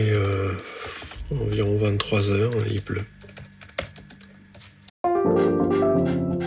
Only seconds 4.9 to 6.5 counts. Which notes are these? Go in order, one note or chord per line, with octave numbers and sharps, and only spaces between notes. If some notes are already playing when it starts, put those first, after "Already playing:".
F4
G4
G2 F3 A#3 D4 A4
G4
G4
G1 G2 F3 F4
G4
E5
F2 C#3 F3
F3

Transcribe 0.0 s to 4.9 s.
est euh, environ 23 heures, il pleut.